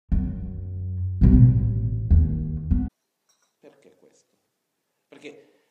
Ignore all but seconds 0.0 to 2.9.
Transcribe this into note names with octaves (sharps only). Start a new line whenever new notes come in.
F#2
B2 F#3
A1
D#2
B3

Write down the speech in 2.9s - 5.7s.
Perché questo? Perché